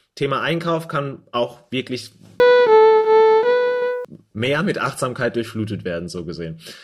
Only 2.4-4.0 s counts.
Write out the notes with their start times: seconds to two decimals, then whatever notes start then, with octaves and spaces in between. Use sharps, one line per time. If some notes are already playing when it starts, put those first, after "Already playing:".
Already playing: B4
2.69 A4
3.07 A4
3.45 B4